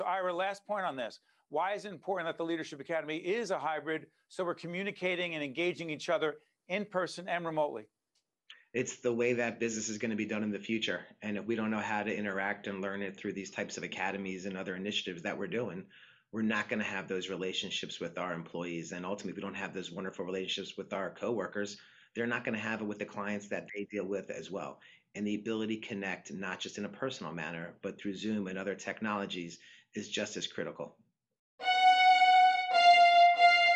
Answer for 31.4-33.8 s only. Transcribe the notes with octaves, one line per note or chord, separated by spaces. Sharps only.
F#5
F5
F5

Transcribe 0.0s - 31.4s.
So, Ira, last point on this. Why is it important that the Leadership Academy is a hybrid so we're communicating and engaging each other in person and remotely? It's the way that business is going to be done in the future. And if we don't know how to interact and learn it through these types of academies and other initiatives that we're doing, we're not going to have those relationships with our employees. And ultimately, if we don't have those wonderful relationships with our coworkers. They're not going to have it with the clients that they deal with as well and the ability to connect not just in a personal manner but through zoom and other technologies is just as critical